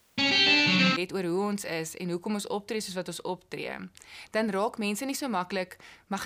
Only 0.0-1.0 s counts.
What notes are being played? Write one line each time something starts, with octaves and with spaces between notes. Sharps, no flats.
C#4
G4
D4
F#3
C4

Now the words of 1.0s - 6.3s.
het oor hoe ons is en hoekom ons optree soos wat ons optree, dan raak mense nie so maklik, mag